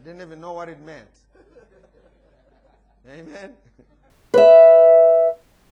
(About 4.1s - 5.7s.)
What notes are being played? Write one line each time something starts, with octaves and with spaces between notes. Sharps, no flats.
B4 E5